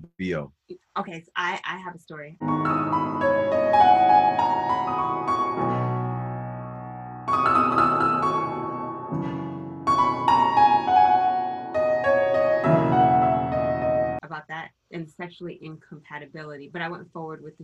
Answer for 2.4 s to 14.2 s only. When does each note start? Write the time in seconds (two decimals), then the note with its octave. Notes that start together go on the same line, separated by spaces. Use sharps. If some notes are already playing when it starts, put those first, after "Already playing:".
Already playing: G#1 G#2 D#3 G#3 B3 A#5
2.48 C#6
2.65 E6
2.70 D#6
2.92 B5
3.21 C#5
3.52 D#5
3.73 G#5
3.80 F#5
4.09 G#5
4.39 A#5
4.69 B5
4.87 D#6
4.98 C#6
5.28 C#6
5.57 B1 B2 F#3
7.28 C#6
7.33 D#6
7.46 E6
7.55 D#6
7.72 D#6
7.78 E6
8.00 E6
8.22 C#6
9.10 F#2 C#3 E3
9.87 C#6
9.98 B5
10.28 A#5
10.57 G#5
10.87 F#5
10.96 G#5
11.05 F#5
11.74 D#5
12.04 C#5
12.34 D#5
12.63 E1 E2 C#3 F#3 A#3 E5
12.92 F#5
13.22 E5
13.52 D#5
13.82 D#5